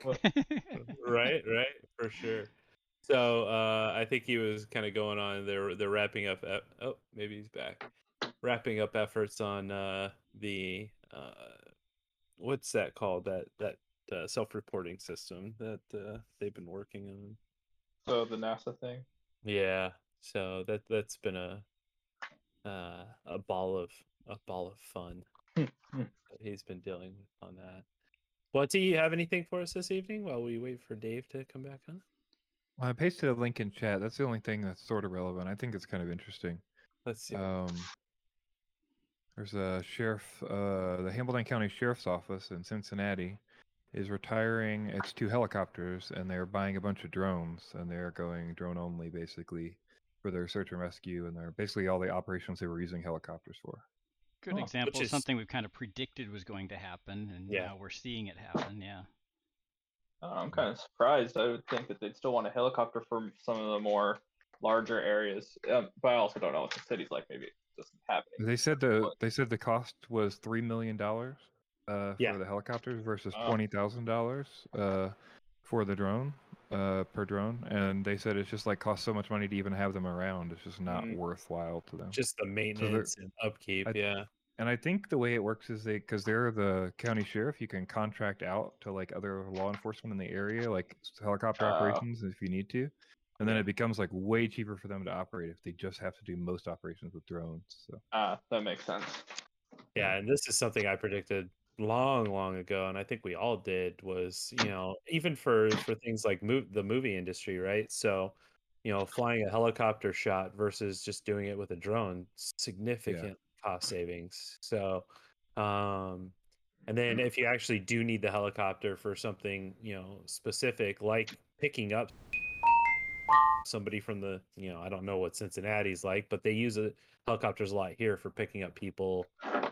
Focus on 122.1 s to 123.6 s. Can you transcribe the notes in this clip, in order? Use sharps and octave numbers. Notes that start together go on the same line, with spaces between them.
D#7
A#5 E7
C7
A5 C6 D6 A#6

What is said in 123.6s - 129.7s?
somebody from the, you know, I don't know what Cincinnati's like, but they use a, helicopters a lot here for picking up people off